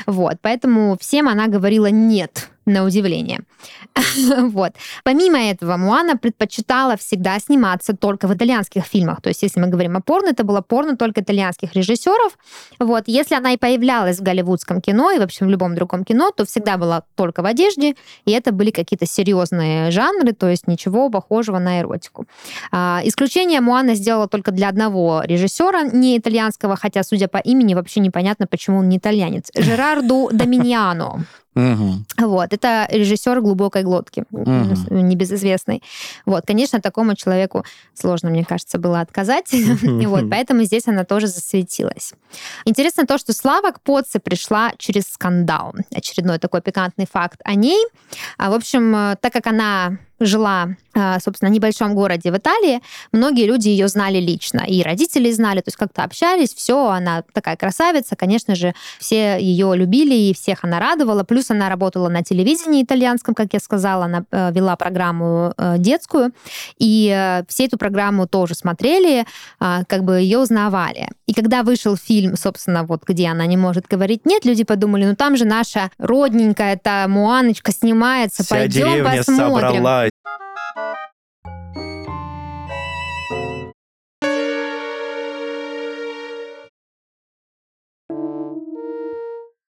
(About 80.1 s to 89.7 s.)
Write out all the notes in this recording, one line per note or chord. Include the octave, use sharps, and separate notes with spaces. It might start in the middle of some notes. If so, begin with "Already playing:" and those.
G#4 F5
G4
F5 G#5 D#6 E6
A3 D4 B5
D#5 G5
F2 C5 G#5
D#4 G4 C#7
E2 C#3 F3 D4 C6
C#5 E5 G#5 B5 E7
F1 B2 D3 B3 C4 A4 F5
D4 A#4 C#5
D3 D#4 E4
A#4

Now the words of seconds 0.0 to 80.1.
Вот, поэтому всем она говорила нет. На удивление. вот. Помимо этого, Муана предпочитала всегда сниматься только в итальянских фильмах. То есть, если мы говорим о порно, это было порно только итальянских режиссеров. Вот. Если она и появлялась в голливудском кино и вообще в любом другом кино, то всегда была только в одежде, и это были какие-то серьезные жанры, то есть ничего похожего на эротику. А, исключение Муана сделала только для одного режиссера, не итальянского, хотя, судя по имени, вообще непонятно, почему он не итальянец. Жерарду Доминьяно. Мгм. Вот, это режиссер глубокой глотки, Мгм. небезызвестный. Вот, конечно, такому человеку сложно, мне кажется, было отказать. И вот, поэтому здесь она тоже засветилась. Интересно то, что слава к Поце пришла через скандал. Очередной такой пикантный факт о ней. А, В общем, э, так как она жила, а, собственно, в небольшом городе в Италии, многие люди ее знали лично, и родители знали, то есть как-то общались, все, она такая красавица, конечно же, все ее любили, и всех она радовала, плюс она работала на телевидении итальянском, как я сказала, она э, вела программу э, детскую, и э, все эту программу тоже смотрели, а, как бы ее узнавали. И когда вышел фильм, собственно, вот где она не может говорить нет, люди подумали, ну там же наша родненькая эта Муаночка снимается, Вся пойдем посмотрим. собралась,